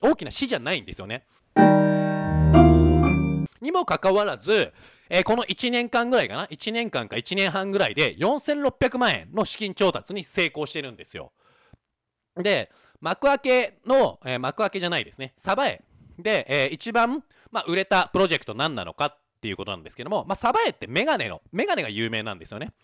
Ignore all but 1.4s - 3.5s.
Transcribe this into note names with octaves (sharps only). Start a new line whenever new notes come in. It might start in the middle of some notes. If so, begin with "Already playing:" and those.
D#3 G3 D#5 G5 G6
D#2
B3 E4 F4 F5 D6
F#3 C#4 D6 D7